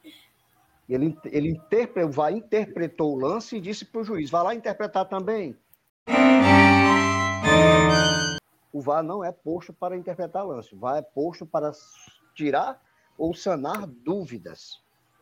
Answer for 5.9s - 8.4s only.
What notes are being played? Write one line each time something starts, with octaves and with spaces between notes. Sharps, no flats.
B3 C4 D4 A#4 E5
G2 C#4 G4 D5 A5 A#5
E5 C6
E2 D3 D#4 C5 D#5 A6
F#6 G6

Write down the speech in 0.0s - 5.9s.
Ele, ele interpre, o VAR interpretou o lance e disse para o juiz: vá lá interpretar também.